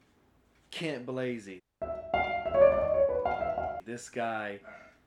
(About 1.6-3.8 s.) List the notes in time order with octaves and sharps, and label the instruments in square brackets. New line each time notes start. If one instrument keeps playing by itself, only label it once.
[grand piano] E5
F5
E5
C#5
D5
D5
D#5
C#5
B4
F5
E5
F5